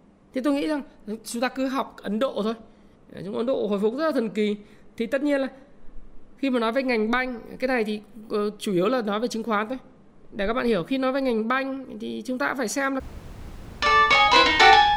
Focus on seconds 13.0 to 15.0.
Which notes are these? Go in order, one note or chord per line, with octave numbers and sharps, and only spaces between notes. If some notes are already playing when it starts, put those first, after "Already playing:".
A4 D5
C#5 D#5 G#5
E4 B4 C5 B5
D#4
F#4 G4 A4 A5
G#5 A5